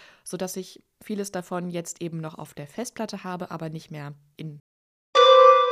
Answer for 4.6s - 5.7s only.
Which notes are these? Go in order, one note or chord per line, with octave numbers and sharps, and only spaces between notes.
B4 C5 D6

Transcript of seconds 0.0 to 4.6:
sodass ich vieles davon jetzt eben noch auf der Festplatte habe, aber nicht mehr in